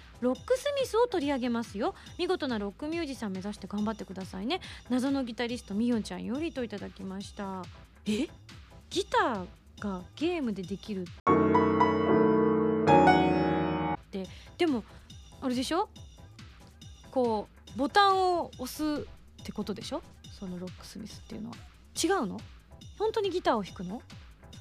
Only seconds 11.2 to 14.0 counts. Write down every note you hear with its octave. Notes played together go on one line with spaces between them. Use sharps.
F#2 D#3 A3 E4 C#6
B5
B5
F#2 D#3 A3 E4
E2 D#3 F#3 C#4 G#5
F#5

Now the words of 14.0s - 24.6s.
て。でもあれでしょ？こうボタンを押すってことでしょ？そのロックスミスっていうのは。違うの？本当にギターを弾くの？